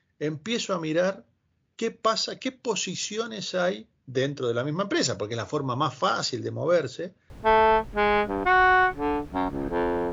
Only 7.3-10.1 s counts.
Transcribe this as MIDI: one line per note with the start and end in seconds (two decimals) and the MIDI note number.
7.45 7.78 57
7.96 8.22 56
8.27 8.44 43
8.45 8.87 66
8.96 9.20 50
9.32 9.48 42
9.51 9.66 37
9.70 10.10 41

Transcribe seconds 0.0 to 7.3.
Empiezo a mirar qué pasa, qué posiciones hay dentro de la misma empresa, porque es la forma más fácil de moverse